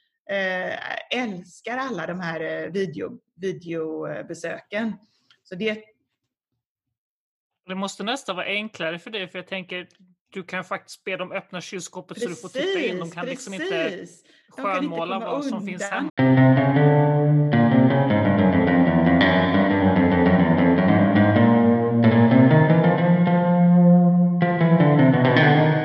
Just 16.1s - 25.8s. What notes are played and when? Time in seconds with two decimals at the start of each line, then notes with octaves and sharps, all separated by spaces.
16.19 C3
16.37 C3
16.57 C#3
16.76 D3
17.53 A#2
17.71 C3
17.90 C#3
18.10 G#2
18.25 G2
18.39 F#2
18.53 F2
18.67 F2
18.87 E2
19.06 F2
19.20 G2
19.24 F#2
19.54 G2
19.71 G2
19.82 F#2
19.96 F2
20.12 F2
20.26 F#2
20.40 E2
20.58 F2
20.78 F#2
20.88 G#2
20.98 G2
21.16 G#2
21.36 A#2
22.04 A2
22.12 A#2
22.31 C3
22.51 D#3
22.70 E3
22.84 F3
22.98 F3
23.27 F3
24.42 F3
24.61 E3
24.80 D3
24.99 C3
25.13 B2
25.24 C3
25.28 B2
25.36 D#3
25.42 D3
25.57 D#3